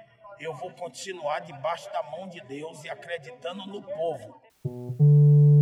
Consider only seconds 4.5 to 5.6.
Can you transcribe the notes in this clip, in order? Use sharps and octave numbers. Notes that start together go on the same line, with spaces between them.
B2
D3